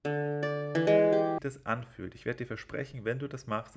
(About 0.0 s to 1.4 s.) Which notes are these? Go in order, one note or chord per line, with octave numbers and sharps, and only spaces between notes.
D3
D5
E3
G#3
G4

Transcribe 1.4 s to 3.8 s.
das anfühlt. Ich werde dir versprechen, wenn du das machst,